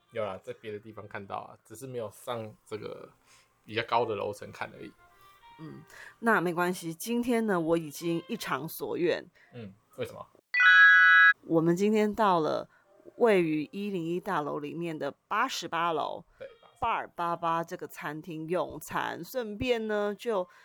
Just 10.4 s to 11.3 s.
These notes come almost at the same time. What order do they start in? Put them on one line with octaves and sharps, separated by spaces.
B6 D#7 F#6 E6 G#6